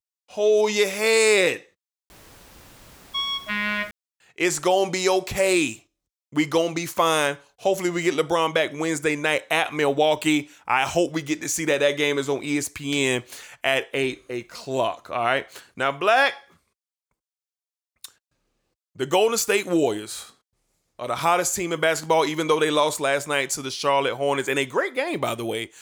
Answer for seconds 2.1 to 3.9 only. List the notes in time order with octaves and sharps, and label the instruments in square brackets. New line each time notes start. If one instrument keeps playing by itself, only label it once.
[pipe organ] C#6
G#3